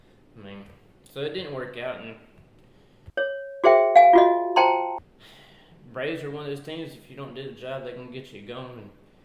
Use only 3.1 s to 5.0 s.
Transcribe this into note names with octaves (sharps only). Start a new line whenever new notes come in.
C#5
F#4 G#4 C5 E5 G5
F5 G#5
F4 F#4 D#5
C5 G5 A5 A#5 C6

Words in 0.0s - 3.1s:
I mean, so it didn't work out. And